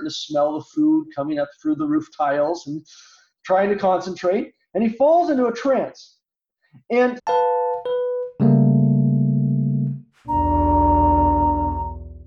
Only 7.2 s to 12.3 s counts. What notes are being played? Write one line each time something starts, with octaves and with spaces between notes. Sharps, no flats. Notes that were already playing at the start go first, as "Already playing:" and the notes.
B4 F5 A5
B4
C#3 G3 A3 A#3
B1 E2 D4 A#5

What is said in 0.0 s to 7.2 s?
to smell the food coming up through the roof tiles and trying to concentrate. And he falls into a trance and